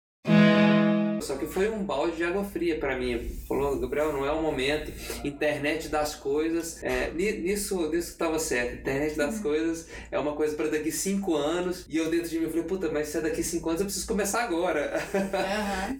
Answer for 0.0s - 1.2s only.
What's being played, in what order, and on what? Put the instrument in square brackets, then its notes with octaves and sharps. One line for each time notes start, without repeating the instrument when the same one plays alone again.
[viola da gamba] E3 G#3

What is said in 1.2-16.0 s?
Só que foi um balde de água fria para mim. Falou, Gabriel, não é o momento. Internet das coisas. É, nisso, nisso estava certo. Internet das uhum. coisas é uma coisa para daqui cinco cinco anos. E eu dentro de mim falei, puta, mas se é daqui cinco anos eu preciso começar agora. Uhum.